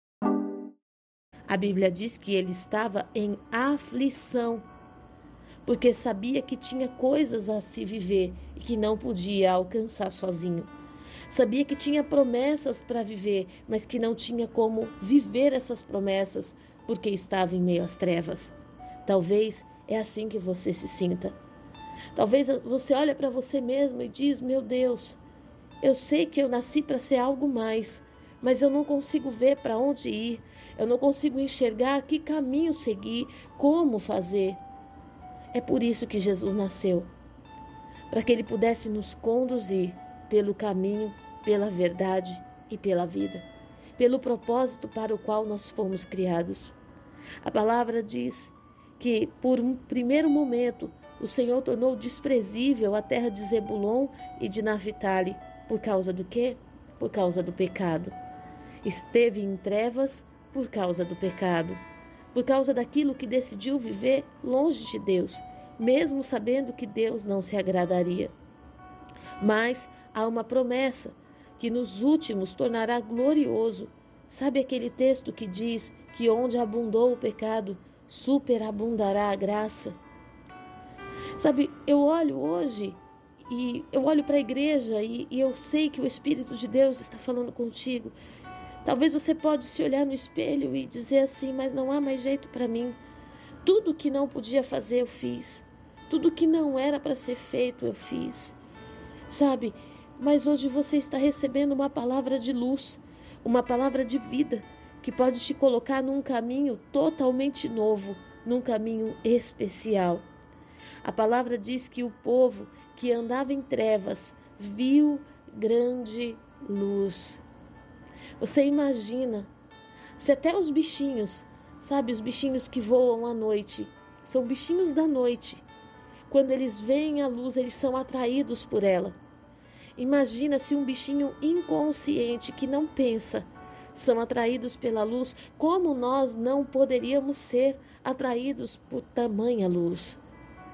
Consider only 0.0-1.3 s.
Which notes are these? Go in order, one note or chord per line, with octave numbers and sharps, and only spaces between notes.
G#3 B3 D4 G4